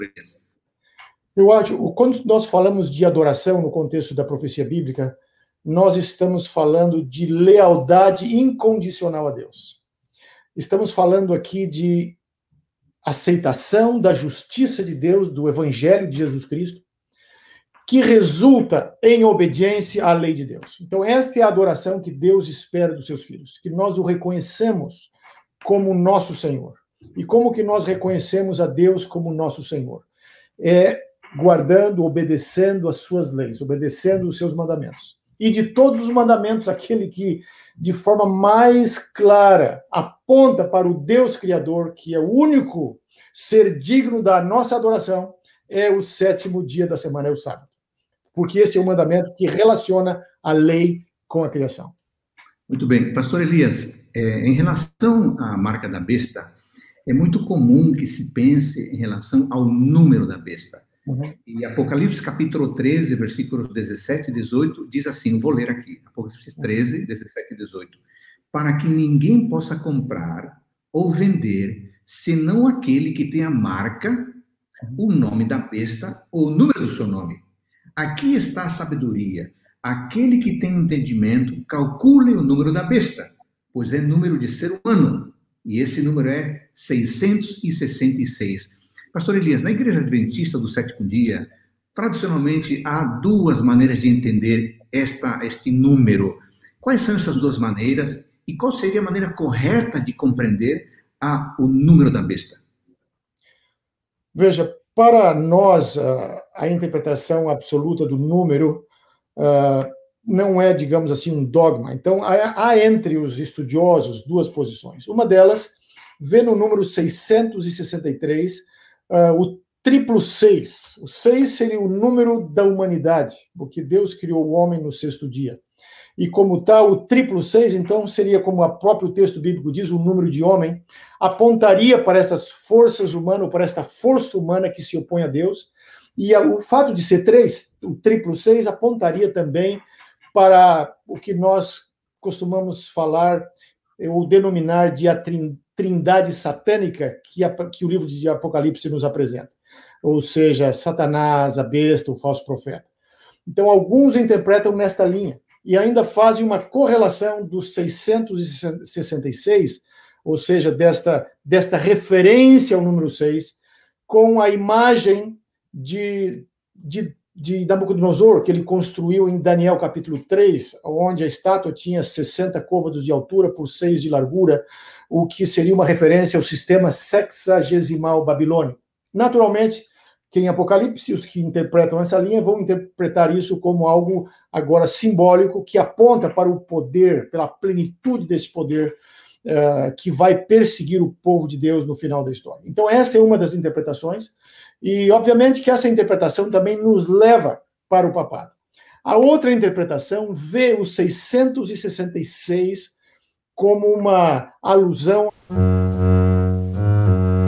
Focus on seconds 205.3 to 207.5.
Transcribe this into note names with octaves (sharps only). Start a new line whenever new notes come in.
F#2
F#2
G#2
F#2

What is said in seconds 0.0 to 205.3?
Elias? Eu acho, quando nós falamos de adoração no contexto da profecia bíblica, nós estamos falando de lealdade incondicional a Deus. Estamos falando aqui de aceitação da justiça de Deus, do Evangelho de Jesus Cristo, que resulta em obediência à lei de Deus. Então, esta é a adoração que Deus espera dos seus filhos, que nós o reconhecemos como nosso Senhor. E como que nós reconhecemos a Deus como nosso Senhor? É guardando, obedecendo as suas leis, obedecendo os seus mandamentos e de todos os mandamentos, aquele que, de forma mais clara, aponta para o Deus Criador, que é o único ser digno da nossa adoração, é o sétimo dia da semana, é o sábado. Porque esse é o mandamento que relaciona a lei com a criação. Muito bem. Pastor Elias, é, em relação à marca da besta, é muito comum que se pense em relação ao número da besta. Uhum. E Apocalipse capítulo 13, versículos 17 e 18, diz assim: vou ler aqui, Apocalipse 13, 17 e 18. Para que ninguém possa comprar ou vender, senão aquele que tem a marca, o nome da besta ou o número do seu nome. Aqui está a sabedoria. Aquele que tem entendimento, calcule o número da besta, pois é número de ser humano, e esse número é 666. Pastor Elias, na Igreja Adventista do Sétimo Dia, tradicionalmente há duas maneiras de entender esta, este número. Quais são essas duas maneiras e qual seria a maneira correta de compreender a, o número da besta? Veja, para nós, a interpretação absoluta do número uh, não é, digamos assim, um dogma. Então, há entre os estudiosos duas posições. Uma delas vê no número 663 uh, o triplo seis. O seis seria o número da humanidade, porque Deus criou o homem no sexto dia. E como tal, o triplo seis, então, seria, como o próprio texto bíblico diz, o número de homem, apontaria para estas forças humanas, para esta força humana que se opõe a Deus. E o fato de ser três, o triplo seis, apontaria também para o que nós costumamos falar ou denominar de a trindade satânica que, a, que o livro de Apocalipse nos apresenta. Ou seja, Satanás, a besta, o falso profeta. Então, alguns interpretam nesta linha e ainda fazem uma correlação dos 666, ou seja, desta, desta referência ao número 6, com a imagem de, de, de Nabucodonosor, que ele construiu em Daniel capítulo 3, onde a estátua tinha 60 côvados de altura por 6 de largura, o que seria uma referência ao sistema sexagesimal babilônico. Naturalmente, que em Apocalipse, os que interpretam essa linha vão interpretar isso como algo agora simbólico que aponta para o poder, pela plenitude desse poder uh, que vai perseguir o povo de Deus no final da história. Então, essa é uma das interpretações, e obviamente que essa interpretação também nos leva para o papado. A outra interpretação vê os 666 como uma alusão